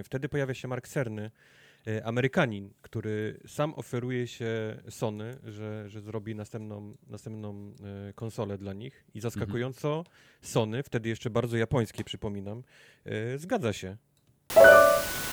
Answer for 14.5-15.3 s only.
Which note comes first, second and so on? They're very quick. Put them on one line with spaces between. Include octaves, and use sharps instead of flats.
E5 C#5 F#6 D5 D6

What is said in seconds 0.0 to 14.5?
Wtedy pojawia się Mark Cerny, e, Amerykanin, który sam oferuje się Sony, że, że zrobi następną, następną e, konsolę dla nich. I zaskakująco Sony, wtedy jeszcze bardzo japońskie, przypominam, e, zgadza się.